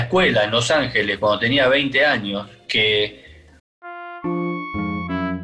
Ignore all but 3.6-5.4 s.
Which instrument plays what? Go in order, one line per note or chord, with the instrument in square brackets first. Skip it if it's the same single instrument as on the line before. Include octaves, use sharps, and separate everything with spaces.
[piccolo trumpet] F4
[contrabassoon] F3 [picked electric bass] D4 [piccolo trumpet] C#6
[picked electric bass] F2 F3 [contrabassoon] G#2
[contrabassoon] F#2 [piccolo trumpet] E4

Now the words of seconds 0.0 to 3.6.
escuela, en Los Ángeles, cuando tenía 20 años, que